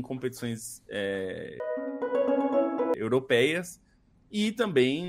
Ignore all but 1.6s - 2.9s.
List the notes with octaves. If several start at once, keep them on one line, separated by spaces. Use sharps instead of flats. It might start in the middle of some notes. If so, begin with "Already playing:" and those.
Already playing: B4 D#5
C#4
B4
C#5
C#4 C#5
C#5
E4 C#5
E4 B4